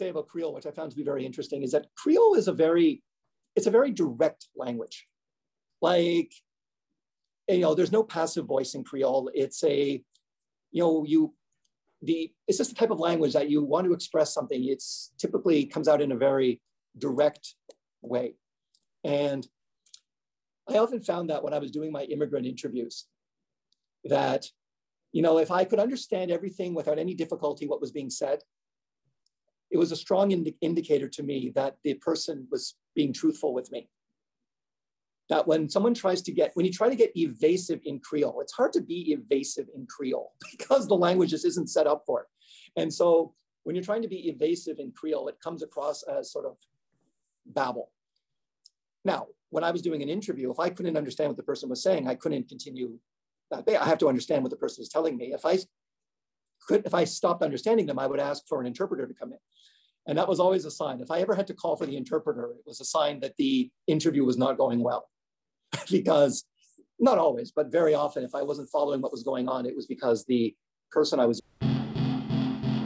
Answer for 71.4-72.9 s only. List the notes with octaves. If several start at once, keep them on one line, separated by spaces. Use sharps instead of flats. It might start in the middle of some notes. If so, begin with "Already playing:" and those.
C3 D#3 A3 C4
C3 D#3 A3 C4
C3 D#3 A3 C4
C3 D#3 A3 C4